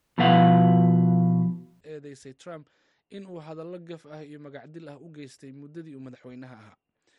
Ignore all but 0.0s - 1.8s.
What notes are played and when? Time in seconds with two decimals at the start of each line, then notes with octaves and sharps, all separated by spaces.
0.18 B2 F3 E4 B4 F5 F#5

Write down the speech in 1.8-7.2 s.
eedeysay trump in uu hadallo gaf ah iyo magacdil ah u geystay muddadii uu madaxweynaha ahaa.